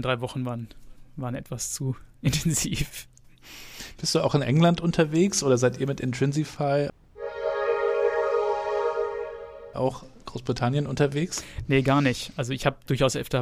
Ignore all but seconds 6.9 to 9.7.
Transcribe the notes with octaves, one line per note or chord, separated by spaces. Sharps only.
G#4 A#4 C#5 D#5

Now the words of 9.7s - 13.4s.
auch Großbritannien unterwegs? Nee, gar nicht. Also ich habe durchaus öfter